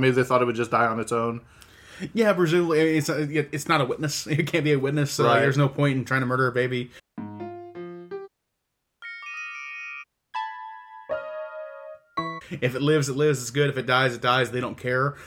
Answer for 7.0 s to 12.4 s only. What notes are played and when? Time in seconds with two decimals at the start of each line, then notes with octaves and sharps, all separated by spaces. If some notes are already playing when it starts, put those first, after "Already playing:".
7.18 G#2
7.40 F4
7.75 F3
8.11 G4
9.02 F6 A#6 C#7
9.22 D6 D#7
9.34 D#6 D#7
9.55 D7
10.34 A5 B5 G#6
11.09 C#5 D#5 F6
12.17 E3 E4 C#6 B6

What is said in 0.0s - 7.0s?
Maybe they thought it would just die on its own. Yeah, presumably it's it's not a witness. It can't be a witness. So Right. there's no point in trying to murder a baby.